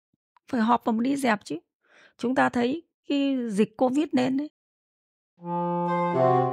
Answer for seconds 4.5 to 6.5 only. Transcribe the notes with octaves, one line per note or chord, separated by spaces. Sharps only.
F3
C5
C3 C4 F#4